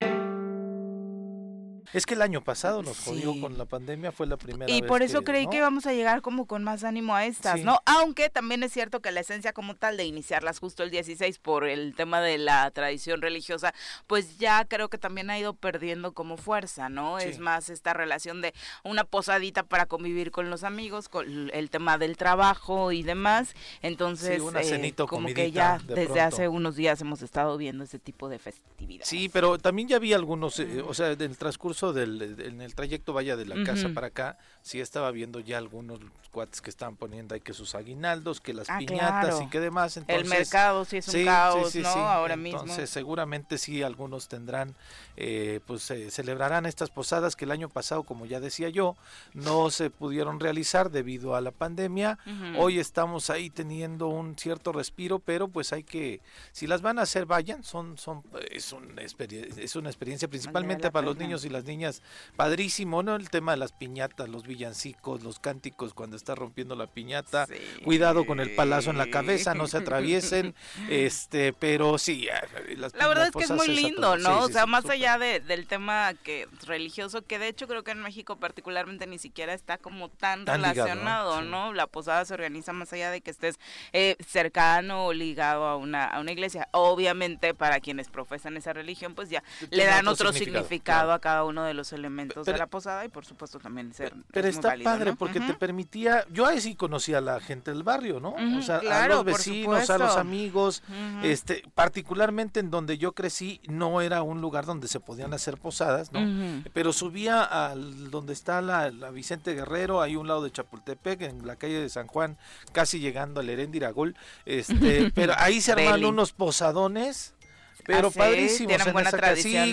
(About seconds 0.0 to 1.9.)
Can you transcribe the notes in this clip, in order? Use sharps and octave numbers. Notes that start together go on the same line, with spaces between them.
G3 A3